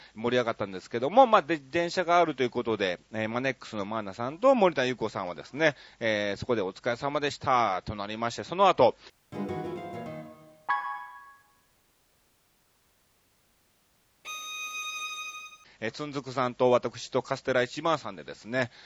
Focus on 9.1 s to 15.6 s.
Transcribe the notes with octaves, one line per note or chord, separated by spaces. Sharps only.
D3 G3 G#3 F4 B4
D#3 E3 F#4
E3 E4 F4
C5 F5
A#2 E3 C#5 F5
D#3
G#5 B5 C#6 G#6
D#6